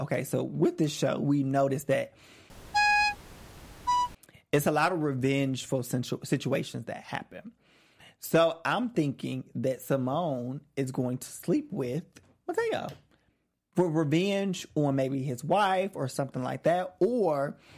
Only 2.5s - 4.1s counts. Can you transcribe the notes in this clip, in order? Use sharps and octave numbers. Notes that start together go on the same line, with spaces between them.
G#5
B5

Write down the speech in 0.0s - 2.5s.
Okay, so with this show, we noticed that